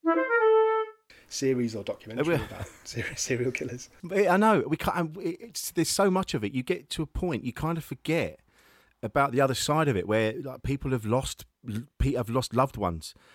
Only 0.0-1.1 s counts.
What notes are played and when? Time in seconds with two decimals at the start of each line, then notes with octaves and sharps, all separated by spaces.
0.04 E4
0.16 C5
0.27 A#4
0.39 A4